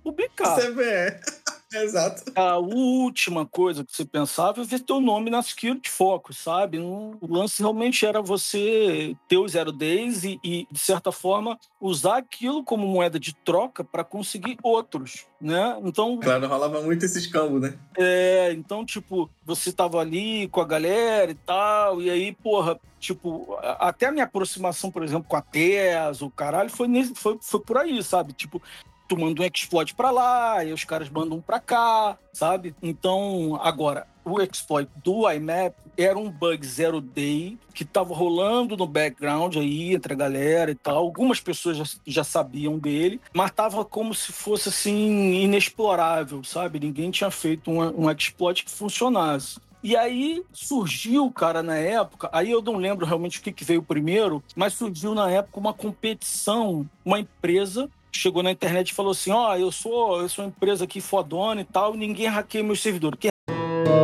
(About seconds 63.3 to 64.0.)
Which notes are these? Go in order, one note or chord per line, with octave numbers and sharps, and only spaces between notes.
E3
D#3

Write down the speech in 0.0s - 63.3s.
publicar. CVE. Exato. A última coisa que você pensava é ver teu nome na Security Focus, sabe? O lance realmente era você ter os zero days e, e, de certa forma, usar aquilo como moeda de troca para conseguir outros, né? Então, Claro, rolava muito esses cambos, né? É, então, tipo, você tava ali com a galera e tal, e aí, porra, tipo, até a minha aproximação, por exemplo, com a TES, o caralho, foi, nesse, foi, foi por aí, sabe? Tipo, tu manda um exploit pra lá, e os caras mandam um pra cá, sabe? Então, agora, o exploit do IMAP era um bug zero day que tava rolando no background aí entre a galera e tal. Algumas pessoas já, já sabiam dele, mas tava como se fosse assim inexplorável, sabe? Ninguém tinha feito um, um exploit que funcionasse. E aí surgiu, cara, na época, aí eu não lembro realmente o que, que veio primeiro, mas surgiu na época uma competição, uma empresa chegou na internet e falou assim: Ó, eu sou, eu sou uma empresa aqui fodona e tal, e ninguém hackeia meus servidores. Quem